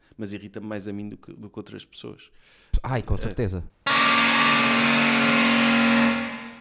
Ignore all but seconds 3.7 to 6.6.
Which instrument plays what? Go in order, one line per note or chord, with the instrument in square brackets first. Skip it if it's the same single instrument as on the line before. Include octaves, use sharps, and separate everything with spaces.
[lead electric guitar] A#3 C#4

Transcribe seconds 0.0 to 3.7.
mas irrita-me mais a mim do que, do que outras pessoas. Ai, com certeza.